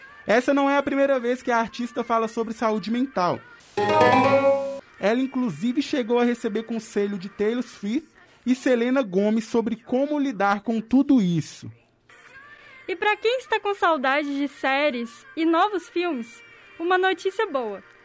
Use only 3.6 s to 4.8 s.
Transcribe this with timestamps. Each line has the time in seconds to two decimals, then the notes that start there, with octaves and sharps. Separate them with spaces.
3.77 G#3
3.89 D#4
4.01 B3
4.12 C4
4.24 C#4